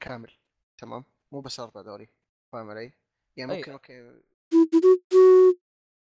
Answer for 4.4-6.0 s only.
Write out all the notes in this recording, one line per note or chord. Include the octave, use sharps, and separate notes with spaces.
E4
E4
F#4
F#4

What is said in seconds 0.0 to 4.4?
كامل تمام مو بس الاربعه ذولي فاهم علي؟ يعني ممكن أيوه. okay